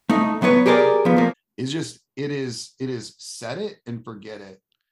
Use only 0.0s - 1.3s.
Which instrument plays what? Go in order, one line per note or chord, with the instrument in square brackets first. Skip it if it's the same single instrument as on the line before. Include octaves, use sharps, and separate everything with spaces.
[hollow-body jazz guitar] A3 D#4
F#3 B3 B4 C#5
G4 G#4 A#4 B4 D5
F3 B3
F3 A#3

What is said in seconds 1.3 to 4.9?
It's just it is it is set it and forget it